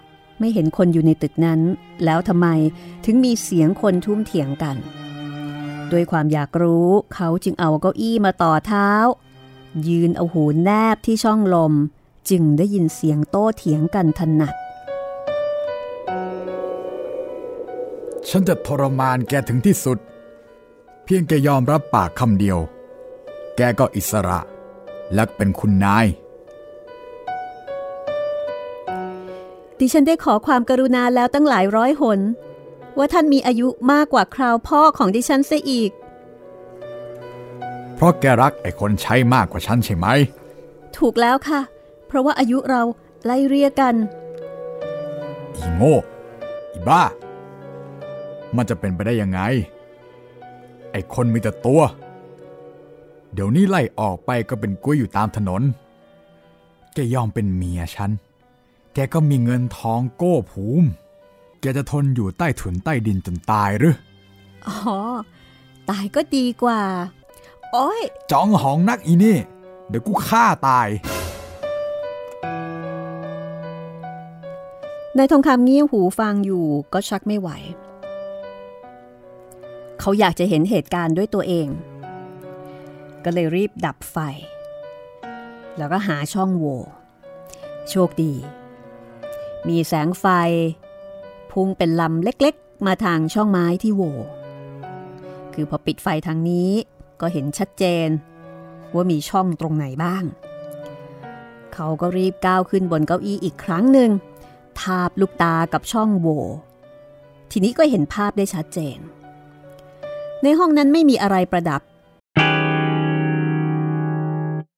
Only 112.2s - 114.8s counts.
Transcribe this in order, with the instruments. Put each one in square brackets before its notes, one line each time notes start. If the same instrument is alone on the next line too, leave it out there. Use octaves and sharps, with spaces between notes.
[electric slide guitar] D#3 F#3 C#4 G4 G#4 B4